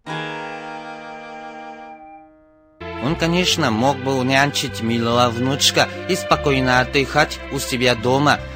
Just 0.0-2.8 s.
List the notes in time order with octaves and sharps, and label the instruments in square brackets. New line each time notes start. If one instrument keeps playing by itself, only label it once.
[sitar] D#3 [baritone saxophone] A#3 [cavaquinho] G#4 B4 A#5 [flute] G5